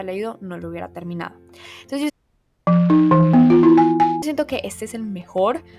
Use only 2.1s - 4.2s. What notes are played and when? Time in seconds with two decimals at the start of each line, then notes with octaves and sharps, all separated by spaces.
2.67 F3
2.90 D#4
3.11 E3
3.33 B3
3.50 F4
3.63 E4
3.78 G#5
4.00 G#5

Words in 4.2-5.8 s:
siento que este es el mejor